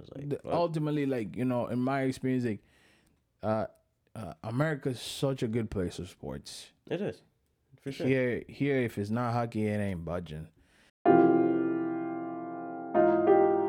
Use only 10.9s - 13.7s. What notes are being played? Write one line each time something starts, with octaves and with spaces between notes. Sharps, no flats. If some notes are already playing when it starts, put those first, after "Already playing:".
F2 C3 E3 F4 G4
G#2 E3 D#4 F4
F4 G4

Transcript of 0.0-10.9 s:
like, ultimately, like you know, in my experience, like, uh, uh, America's such a good place for sports. It is, for sure. Here, here, if it's not hockey, it ain't budging.